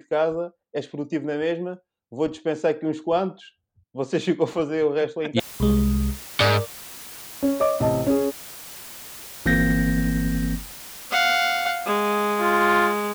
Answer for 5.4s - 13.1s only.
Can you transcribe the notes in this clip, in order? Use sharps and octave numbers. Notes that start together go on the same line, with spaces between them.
C2 G#3
G#2 A#4 D5
C#4
C#5 D#5 D6
A1 C3 D#5 A5
C#4 G#4
G1 E3 A#3 C4 G6 A#6
F5 F#5
G#3
F4